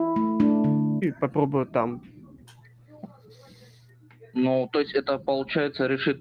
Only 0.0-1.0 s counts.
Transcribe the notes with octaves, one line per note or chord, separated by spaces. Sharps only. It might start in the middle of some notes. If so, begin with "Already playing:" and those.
Already playing: E4
A3
A3 D4
D3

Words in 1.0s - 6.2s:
и попробуй там. Ну, то есть это, получается, решит